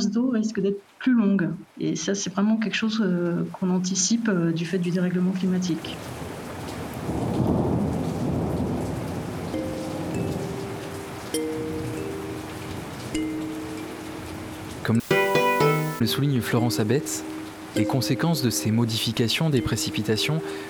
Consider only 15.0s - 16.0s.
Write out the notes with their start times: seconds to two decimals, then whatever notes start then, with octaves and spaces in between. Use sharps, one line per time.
15.11 G3 B4
15.35 B3 B4
15.60 D#3 A4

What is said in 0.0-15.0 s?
d'eau risque d'être plus longue. Et ça, c'est vraiment quelque chose euh, qu'on anticipe euh, du fait du dérèglement climatique. Comme